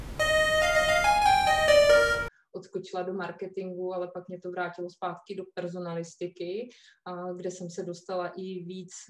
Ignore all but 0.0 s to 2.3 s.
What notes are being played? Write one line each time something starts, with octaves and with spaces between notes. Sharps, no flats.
D#5
F5
D#5
F5
G#5
G#5
G5
D#5
D5
A#4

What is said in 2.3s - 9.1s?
odskočila do marketingu, ale pak mě to vrátilo zpátky do personalistiky, kde jsem se dostala i víc